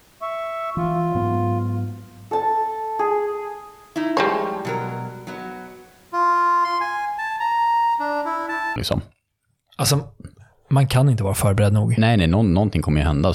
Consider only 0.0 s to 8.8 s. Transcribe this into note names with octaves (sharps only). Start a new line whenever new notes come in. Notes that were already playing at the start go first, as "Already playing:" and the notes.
E5 C#6
E3 F4
G#2 F#3 B3
A4 A5
G#4
D#4 E4
A2 F3 G3 G#3 C5 C#5
B2 F#3 A#4
F#3 B3 D#5
F4
C6
G#5
A5
A#5
D4
E4
A5